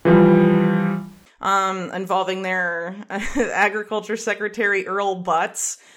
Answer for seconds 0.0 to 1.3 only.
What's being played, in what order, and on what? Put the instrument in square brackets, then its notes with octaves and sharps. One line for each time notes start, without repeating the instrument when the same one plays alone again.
[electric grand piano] E3 F3 G3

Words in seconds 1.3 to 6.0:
um, involving their agriculture secretary Earl Butz.